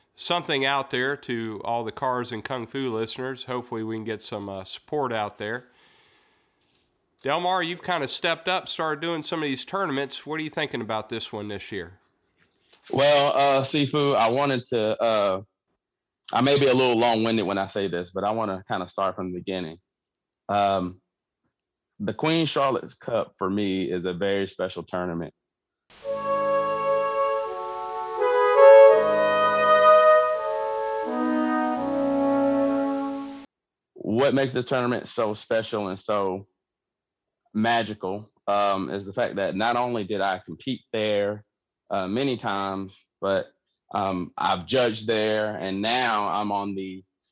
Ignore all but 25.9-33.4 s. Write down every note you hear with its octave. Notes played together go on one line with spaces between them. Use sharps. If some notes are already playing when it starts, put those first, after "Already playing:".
G#1 G#2 D#3 A4 C#5
F#4 A4
G#4 B4
A4 C#5
A1 G#2 D#3 B4 D#5
A4 C#5
B3 D#4
B1 B2 A3 C#4